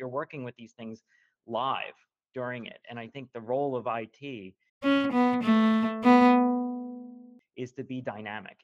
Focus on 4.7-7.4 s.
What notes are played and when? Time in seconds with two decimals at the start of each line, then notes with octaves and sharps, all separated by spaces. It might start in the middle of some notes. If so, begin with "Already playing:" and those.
4.83 C#4
5.13 B3
5.43 A3
6.04 B3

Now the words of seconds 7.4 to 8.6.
is to be dynamic.